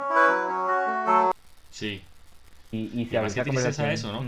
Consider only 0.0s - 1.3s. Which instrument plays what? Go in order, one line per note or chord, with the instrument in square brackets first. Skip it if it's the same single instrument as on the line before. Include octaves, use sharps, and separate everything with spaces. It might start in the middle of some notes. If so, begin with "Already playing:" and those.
Already playing: [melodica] C#4
E4
B4
F#3
C#4
F#4
A3
F#3 A4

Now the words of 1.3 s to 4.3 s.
Sí. Y, y se además que a eso, ¿no?